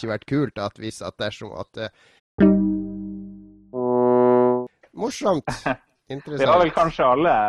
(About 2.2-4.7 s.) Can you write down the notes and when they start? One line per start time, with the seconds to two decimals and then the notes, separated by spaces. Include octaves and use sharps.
2.38 G1 G3 D#4
3.75 B2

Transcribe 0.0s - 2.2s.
ikke vært kult at hvis at dersom at uh,